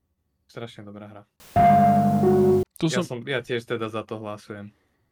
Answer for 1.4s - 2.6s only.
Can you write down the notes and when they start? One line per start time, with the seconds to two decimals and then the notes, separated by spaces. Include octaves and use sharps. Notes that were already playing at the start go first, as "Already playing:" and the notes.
1.56 G2 D3 G#3 F5
2.23 F#4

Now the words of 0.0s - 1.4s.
strašne dobrá hra.